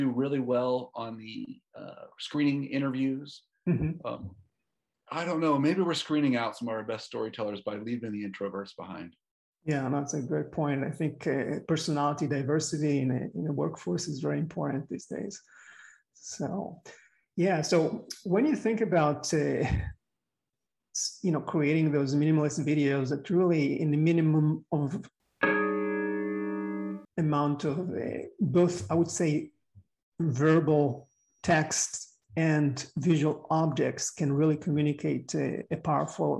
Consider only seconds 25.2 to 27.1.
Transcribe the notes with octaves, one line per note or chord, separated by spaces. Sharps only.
G3 D4 D#4 G#4 C#5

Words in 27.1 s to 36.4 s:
amount of uh, both, I would say, verbal text and visual objects can really communicate uh, a powerful